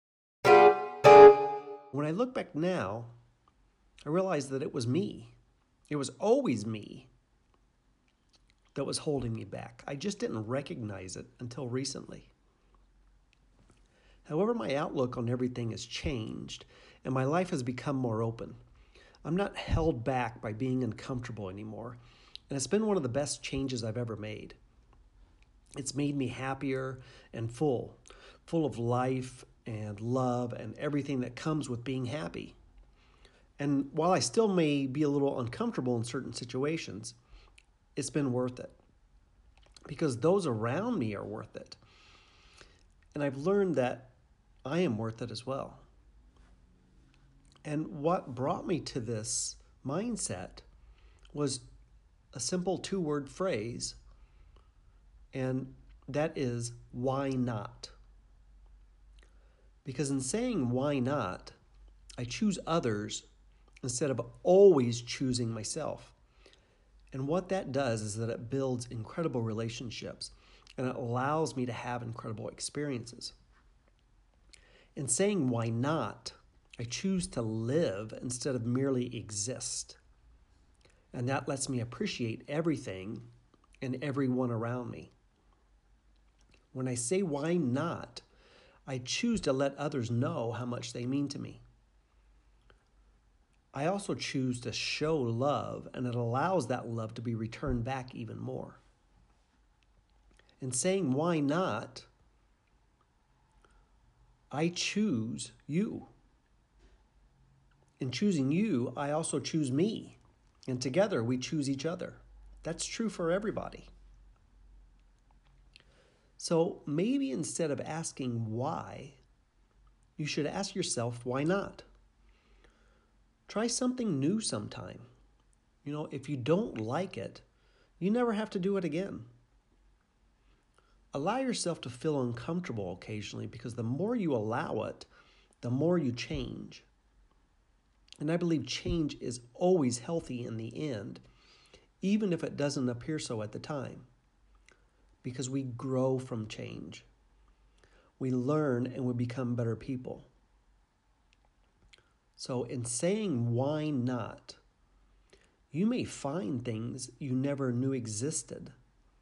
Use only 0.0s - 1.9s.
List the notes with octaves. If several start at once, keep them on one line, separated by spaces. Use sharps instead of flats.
G3 B3 F4 G#4
D3 G#3 D4 G#4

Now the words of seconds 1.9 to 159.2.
when I look back now, I realize that it was me. It was always me that was holding me back. I just didn't recognize it until recently. However, my outlook on everything has changed and my life has become more open. I'm not held back by being uncomfortable anymore, and it's been one of the best changes I've ever made. It's made me happier and full, full of life and love and everything that comes with being happy. And while I still may be a little uncomfortable in certain situations, it's been worth it because those around me are worth it. And I've learned that I am worth it as well. And what brought me to this mindset was a simple two word phrase, and that is, why not? Because in saying why not, I choose others instead of always choosing myself. And what that does is that it builds incredible relationships and it allows me to have incredible experiences. In saying why not, I choose to live instead of merely exist. And that lets me appreciate everything and everyone around me. When I say why not, I choose to let others know how much they mean to me. I also choose to show love, and it allows that love to be returned back even more. In saying why not, I choose you. In choosing you, I also choose me. And together we choose each other. That's true for everybody. So maybe instead of asking why, you should ask yourself, why not? Try something new sometime. You know, if you don't like it, you never have to do it again. Allow yourself to feel uncomfortable occasionally because the more you allow it, the more you change. And I believe change is always healthy in the end, even if it doesn't appear so at the time, because we grow from change. We learn and we become better people. So, in saying why not, you may find things you never knew existed,